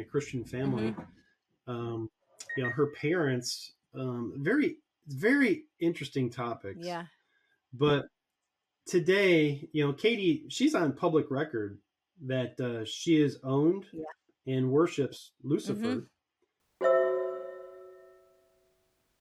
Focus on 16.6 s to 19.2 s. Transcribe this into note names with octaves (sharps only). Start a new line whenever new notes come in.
F#4 C5 C#5 E5 E6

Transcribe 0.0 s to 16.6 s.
christian family um, you know her parents um, very very interesting topics Yeah. But today, you know, Katy, she's on public record that uh, she is owned Yeah. and worships Lucifer. Mhm.